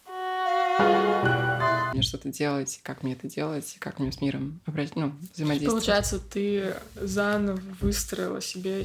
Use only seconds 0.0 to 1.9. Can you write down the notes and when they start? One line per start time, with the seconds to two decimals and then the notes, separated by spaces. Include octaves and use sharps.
0.10 F#4
0.45 F5
0.79 G3 F4 G#4 A4 B4 D#5
1.23 B2 G3 E4 G5 F#6
1.60 E5 C6 D#6 A6